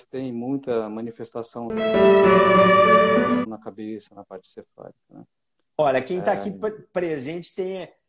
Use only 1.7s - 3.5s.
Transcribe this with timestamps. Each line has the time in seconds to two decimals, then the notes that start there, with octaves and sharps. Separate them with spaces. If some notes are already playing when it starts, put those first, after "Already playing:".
Already playing: A3
1.78 E5
1.94 G3
2.24 F#3 D5
2.55 F#3
2.85 A3
3.16 B3